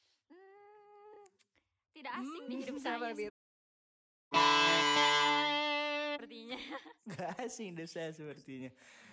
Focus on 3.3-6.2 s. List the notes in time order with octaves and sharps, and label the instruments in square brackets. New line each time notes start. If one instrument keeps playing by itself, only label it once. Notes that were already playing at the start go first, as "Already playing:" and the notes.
[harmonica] D3 B5 [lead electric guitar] E4 B4
[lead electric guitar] D4